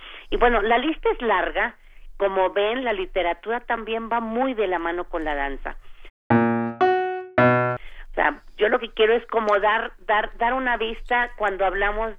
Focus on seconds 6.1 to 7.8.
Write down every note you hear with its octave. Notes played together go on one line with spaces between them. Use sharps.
A#2
F#4
B2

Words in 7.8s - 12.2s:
O sea yo lo que quiero es como dar dar dar una vista cuando hablamos